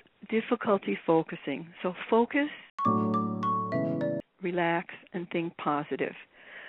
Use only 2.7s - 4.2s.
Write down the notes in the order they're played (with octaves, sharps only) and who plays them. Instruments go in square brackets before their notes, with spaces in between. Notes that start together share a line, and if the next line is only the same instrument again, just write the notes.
[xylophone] C#6
[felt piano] A2 F#3 A3 D4 [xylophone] D6
[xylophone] D6
C#6
[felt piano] C#3 E3 G#3 B3 [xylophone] E5
[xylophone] D5